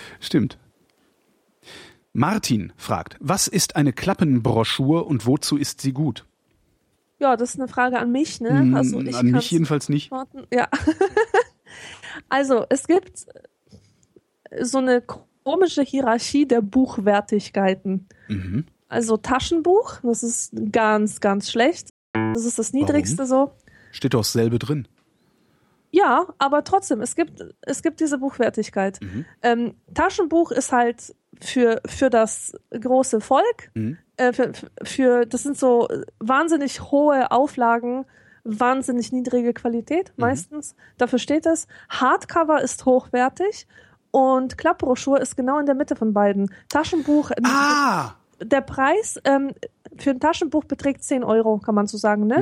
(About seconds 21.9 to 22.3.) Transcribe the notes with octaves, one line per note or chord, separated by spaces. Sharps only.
A2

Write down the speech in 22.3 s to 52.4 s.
Das ist das niedrigste so. Steht doch dasselbe drin. Ja, aber trotzdem, es gibt, es gibt diese Buchwertigkeit. Mhm. Ähm, Taschenbuch ist halt für, für das große Volk, Mhm. äh, für, für, das sind so wahnsinnig hohe Auflagen, wahnsinnig niedrige Qualität Mhm. meistens. Dafür steht es. Hardcover ist hochwertig und Klappbroschur ist genau in der Mitte von beiden. Taschenbuch, Ah! der Preis ähm, für ein Taschenbuch beträgt 10 Euro, kann man so sagen, ne?